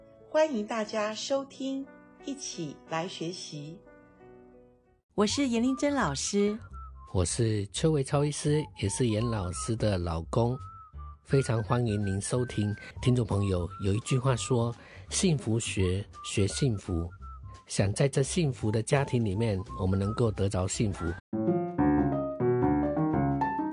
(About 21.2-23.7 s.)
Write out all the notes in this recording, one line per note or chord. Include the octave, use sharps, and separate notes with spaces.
A2
F3
D2
C#2
D#5
B2
D2
D5
D#3
C#2
A5
D#4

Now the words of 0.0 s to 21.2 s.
欢迎大家收听，一起来学习。我是严玲珍老师，我是邱维超医师，也是严老师的老公。非常欢迎您收听，听众朋友。有一句话说：“幸福学，学幸福。”想在这幸福的家庭里面，我们能够得着幸福，